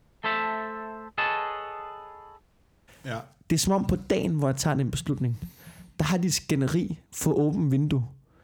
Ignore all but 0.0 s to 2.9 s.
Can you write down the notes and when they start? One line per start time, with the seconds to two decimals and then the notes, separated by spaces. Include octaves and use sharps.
0.24 A3 A4 C5 E5 A5
1.18 G#4 A4 B4 C#5 D#5 A5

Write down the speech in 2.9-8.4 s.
Ja. Det er som om på dagen, hvor jeg tager den beslutning, der har de skænderi for åbent vindue,